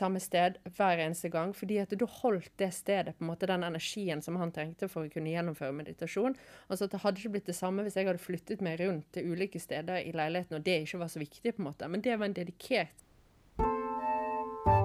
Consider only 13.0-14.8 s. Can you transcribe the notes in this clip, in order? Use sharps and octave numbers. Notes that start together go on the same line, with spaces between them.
B3 C4 A4 C5
D#5 A5
F2 G#2 G3 A5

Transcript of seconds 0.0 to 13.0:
samme sted hver eneste gang. fordi at da holdt det stedet på en måte den energien som han trengte for å kunne gjennomføre meditasjon. Altså at Det hadde ikke blitt det samme hvis jeg hadde flyttet meg rundt til ulike steder i leiligheten, og det ikke var så viktig. på en måte. Men det var en dedikert